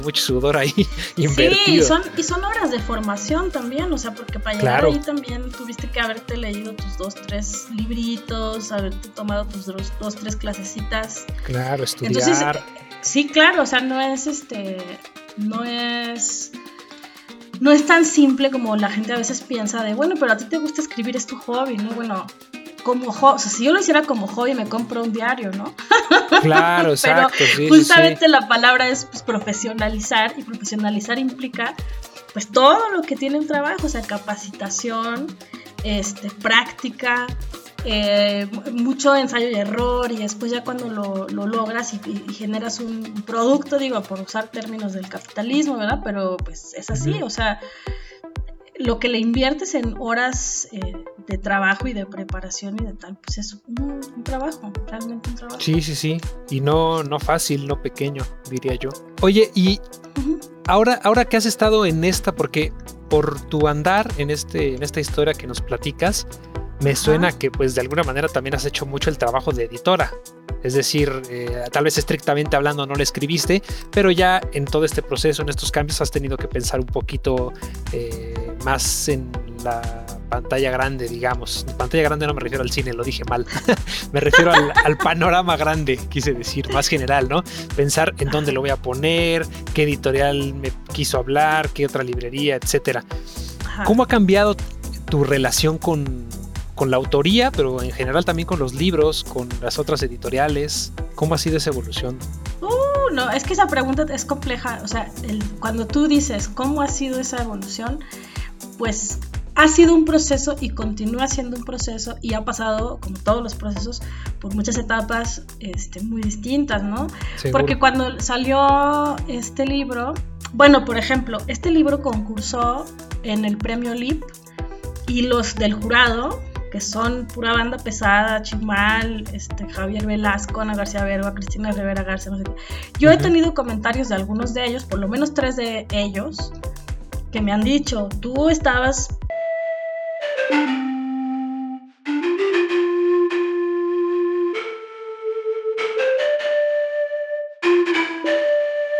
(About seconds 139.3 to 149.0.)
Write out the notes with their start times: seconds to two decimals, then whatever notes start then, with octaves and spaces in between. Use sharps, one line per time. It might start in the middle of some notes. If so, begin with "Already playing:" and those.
Already playing: E5
140.21 D5
140.37 C5
140.51 D4
140.67 C4
142.06 D4
142.22 F4
142.38 G4
142.53 F4
142.69 F4
143.30 F4
144.54 A4
145.78 A4
145.98 C5
146.18 D5
146.39 D5
147.63 F4
147.86 F4
147.93 E4
148.25 D5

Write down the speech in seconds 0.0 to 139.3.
mucho sudor ahí invertido. Sí, y son, y son horas de formación también, o sea, porque para llegar ahí también tuviste que haberte leído tus dos, tres libritos, haberte tomado tus dos, dos tres clasecitas. Claro, estudiar. sí, claro, o sea, no es este no es no es tan simple como la gente a veces piensa de, bueno, pero a ti te gusta escribir, es tu hobby, ¿no? Bueno, como hobby, o sea, si yo lo hiciera como hobby, me compro un diario, ¿no? Claro, exacto. Pero justamente la palabra es pues, profesionalizar y profesionalizar implica pues todo lo que tiene un trabajo, o sea, capacitación, este, práctica, eh, mucho ensayo y error y después ya cuando lo, logras y, generas un producto, digo, por usar términos del capitalismo, ¿verdad? Pero pues es así, o sea, lo que le inviertes en horas eh, de trabajo y de preparación y de tal, pues es un, trabajo, realmente un trabajo. Sí, sí, sí, y no, no fácil, no pequeño, diría yo. Oye, y ahora, ahora que has estado en esta, porque por tu andar en, este, en esta historia que nos platicas, me suena que pues de alguna manera también has hecho mucho el trabajo de editora. Es decir, eh, tal vez estrictamente hablando no le escribiste, pero ya en todo este proceso, en estos cambios, has tenido que pensar un poquito eh, más en la pantalla grande, digamos. Pantalla grande no me refiero al cine, lo dije mal. me refiero al, panorama grande, quise decir, más general, ¿no? Pensar en dónde lo voy a poner, qué editorial me quiso hablar, qué otra librería, etcétera. ¿Cómo ha cambiado tu relación con, con la autoría, pero en general también con los libros, con las otras editoriales? ¿Cómo ha sido esa evolución? Uh, no, es que esa pregunta es compleja. O sea, cuando tú dices cómo ha sido esa evolución, pues ha sido un proceso y continúa siendo un proceso y ha pasado, como todos los procesos, por muchas etapas este, muy distintas, ¿no? Porque cuando salió este libro, bueno, por ejemplo, este libro concursó en el premio LIP y los del jurado, que son pura banda pesada, Chimal, este, Javier Velasco, Ana García Verba, Cristina Rivera García, no sé qué. Yo he tenido comentarios de algunos de ellos, por lo menos tres de ellos, que me han dicho, tú estabas